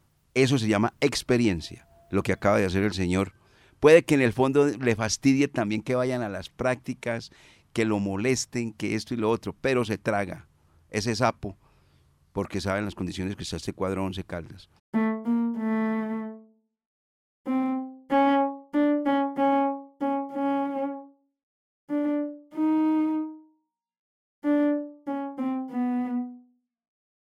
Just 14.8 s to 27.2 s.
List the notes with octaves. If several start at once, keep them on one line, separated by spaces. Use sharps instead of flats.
A3
A#3
A3
C4
C#4
D4
C#4
C#4
C#4
C#4
D4
D#4
D4
C#4
C4
B3